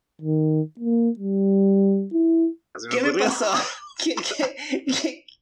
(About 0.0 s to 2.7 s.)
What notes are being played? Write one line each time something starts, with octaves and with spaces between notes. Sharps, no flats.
D#3
A#3
G3
E4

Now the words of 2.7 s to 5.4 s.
se ¿Qué me pasó? ¿Qué, qué, qué-